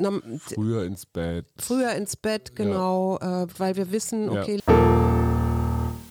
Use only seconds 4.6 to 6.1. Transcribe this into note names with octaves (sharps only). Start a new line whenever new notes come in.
D#1 F3 A#3 A4